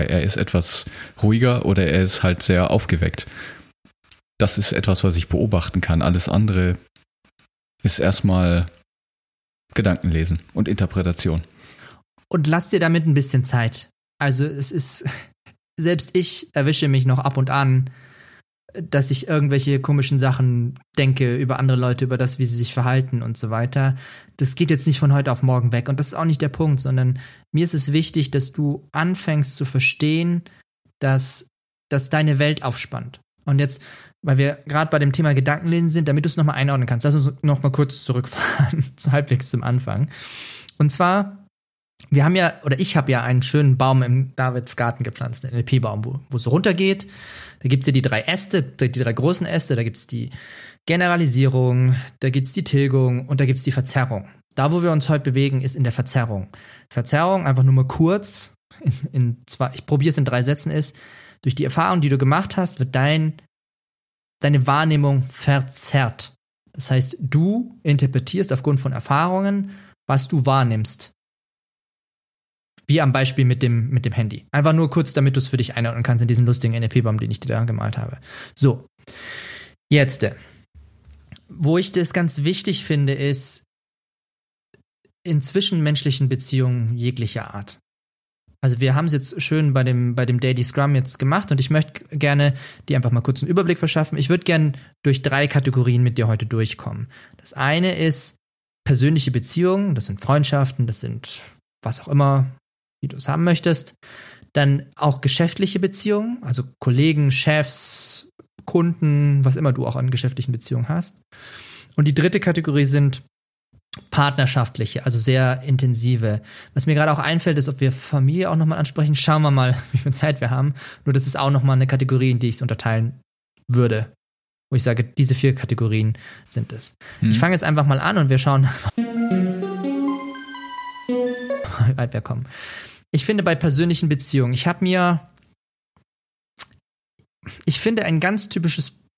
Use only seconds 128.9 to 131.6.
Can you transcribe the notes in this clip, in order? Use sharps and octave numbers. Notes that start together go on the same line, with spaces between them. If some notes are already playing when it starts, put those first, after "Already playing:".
A#3
F5
F#3
G4
C#4
C6
G6
B5
B5
B3
A6
C#5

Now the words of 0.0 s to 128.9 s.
Er ist etwas ruhiger oder er ist halt sehr aufgeweckt. Das ist etwas, was ich beobachten kann. Alles andere ist erstmal Gedankenlesen und Interpretation. Und lass dir damit ein bisschen Zeit. Also es ist, selbst ich erwische mich noch ab und an, dass ich irgendwelche komischen Sachen denke über andere Leute, über das, wie sie sich verhalten und so weiter. Das geht jetzt nicht von heute auf morgen weg. Und das ist auch nicht der Punkt, sondern mir ist es wichtig, dass du anfängst zu verstehen, dass, dass deine Welt aufspannt. Und jetzt, weil wir gerade bei dem Thema Gedankenlesen sind, damit du es nochmal einordnen kannst, lass uns nochmal kurz zurückfahren, halbwegs zum Anfang. Und zwar wir haben ja, oder ich habe ja einen schönen Baum im Davids Garten gepflanzt, einen NLP-Baum, wo, wo es runtergeht. Da gibt's ja die drei Äste, die drei großen Äste, da gibt's die Generalisierung, da gibt's die Tilgung und da gibt's die Verzerrung. Da, wo wir uns heute bewegen, ist in der Verzerrung. Verzerrung, einfach nur mal kurz, in, in zwei, ich probiere es in drei Sätzen, ist, durch die Erfahrung, die du gemacht hast, wird dein, deine Wahrnehmung verzerrt. Das heißt, du interpretierst aufgrund von Erfahrungen, was du wahrnimmst. Wie am Beispiel mit dem, mit dem Handy. Einfach nur kurz, damit du es für dich einordnen kannst in diesen lustigen NLP-Baum, den ich dir da gemalt habe. So. Jetzt. Wo ich das ganz wichtig finde, ist in zwischenmenschlichen Beziehungen jeglicher Art. Also wir haben es jetzt schön bei dem, bei dem Daily Scrum jetzt gemacht und ich möchte gerne dir einfach mal kurz einen Überblick verschaffen. Ich würde gerne durch drei Kategorien mit dir heute durchkommen. Das eine ist persönliche Beziehungen, das sind Freundschaften, das sind was auch immer, wie du es haben möchtest. Dann auch geschäftliche Beziehungen, also Kollegen, Chefs, Kunden, was immer du auch an geschäftlichen Beziehungen hast. Und die dritte Kategorie sind partnerschaftliche, also sehr intensive. Was mir gerade auch einfällt, ist, ob wir Familie auch nochmal ansprechen. Schauen wir mal, wie viel Zeit wir haben. Nur das ist auch nochmal eine Kategorie, in die ich es unterteilen würde. Wo ich sage, diese vier Kategorien sind es. Hm. Ich fange jetzt einfach mal an und wir schauen